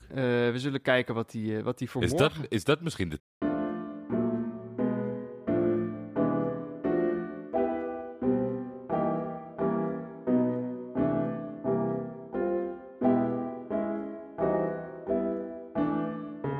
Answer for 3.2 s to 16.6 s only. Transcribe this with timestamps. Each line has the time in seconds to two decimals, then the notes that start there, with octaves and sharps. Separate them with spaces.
3.42 F3 A3 D4 F4
4.10 A#2 F#3 A3
4.78 B2 G#3 B3
5.47 A2 F3 A3 D4
6.16 C3 E3 G#3 B3 D4
6.84 F3 A3 D4 F#4
7.53 B3 E4 G4 B4
8.22 B2 G3 C4
8.89 E3 G3 A#3 D#4 G4
9.58 E3 G3 A#3 C#4
10.27 B2 F#3 B3 D#4
10.95 C3 E3 A3 D4
11.64 C3 E3 G3 A#3
12.33 G3 C4 F4
13.01 B2 G#3 B3 E4 G4
13.70 G#3 C#4 E4
14.38 E3 G3 C4 D#4 F#4
15.07 G3 B3 E4
15.75 E3 A3 D4
16.44 C#3